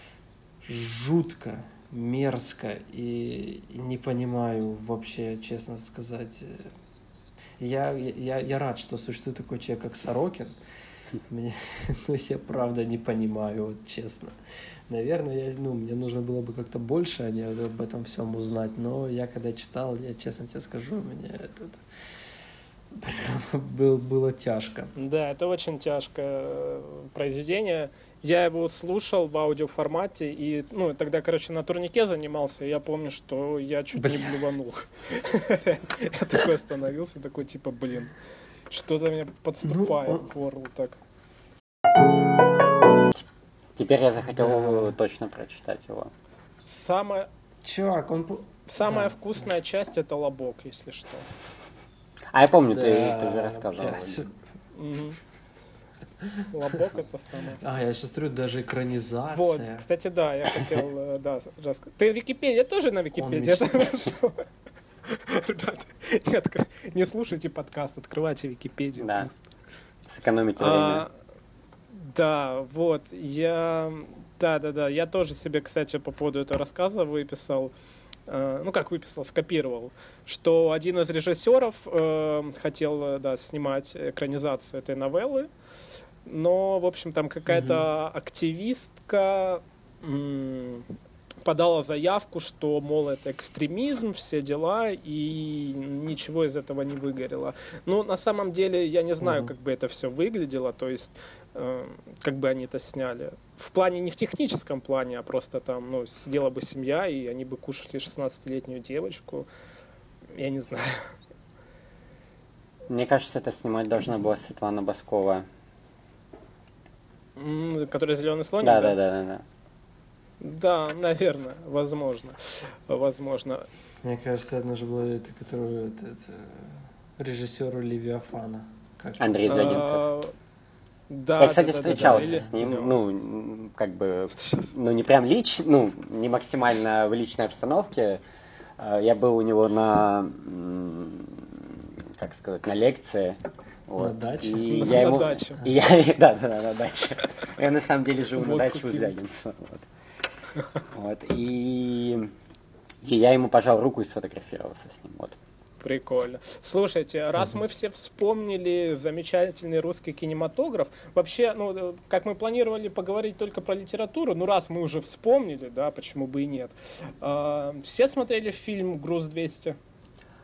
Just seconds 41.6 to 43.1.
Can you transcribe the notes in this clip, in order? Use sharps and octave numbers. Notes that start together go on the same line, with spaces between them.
F5
C#3 F3 A3 F#5
B4
C#5
B2 F#3 A3 D4 B4